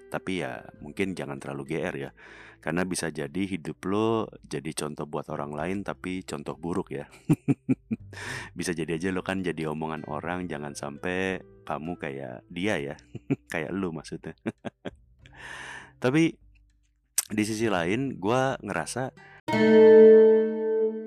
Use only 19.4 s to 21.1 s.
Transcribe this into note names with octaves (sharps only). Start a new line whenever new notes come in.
A3 D#4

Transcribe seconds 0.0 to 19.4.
Tapi ya mungkin jangan terlalu GR ya. Karena bisa jadi hidup lo jadi contoh buat orang lain tapi contoh buruk ya. bisa jadi aja lo kan jadi omongan orang jangan sampai kamu kayak dia ya. kayak lo maksudnya. tapi di sisi lain gue ngerasa